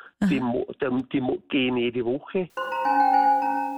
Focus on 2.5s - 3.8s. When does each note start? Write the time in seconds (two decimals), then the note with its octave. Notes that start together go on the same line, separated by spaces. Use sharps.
2.57 C5 C6
2.72 A#5
2.85 C#4 G#5
3.00 G5
3.13 C5 G#5
3.42 C#4 A#5